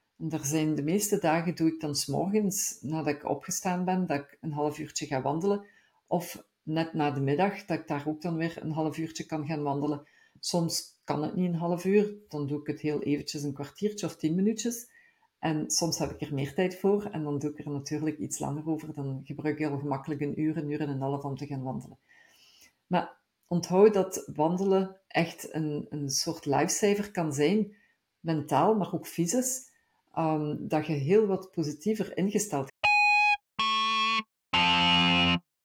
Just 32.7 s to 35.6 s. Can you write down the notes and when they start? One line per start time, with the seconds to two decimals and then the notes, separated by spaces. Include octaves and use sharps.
32.85 G#5
33.59 A3
34.54 F3 C4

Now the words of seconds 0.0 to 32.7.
En zijn de meeste dagen doe ik dan s'morgens, nadat ik opgestaan ben, dat ik een half uurtje ga wandelen. Of net na de middag, dat ik daar ook dan weer een half uurtje kan gaan wandelen. Soms kan het niet een half uur, dan doe ik het heel eventjes een kwartiertje of tien minuutjes. En soms heb ik er meer tijd voor en dan doe ik er natuurlijk iets langer over. Dan gebruik ik heel gemakkelijk een uur, een uur en een half om te gaan wandelen. Maar onthoud dat wandelen echt een, een soort lifesaver kan zijn, mentaal, maar ook fysisch. Um, dat je heel wat positiever ingesteld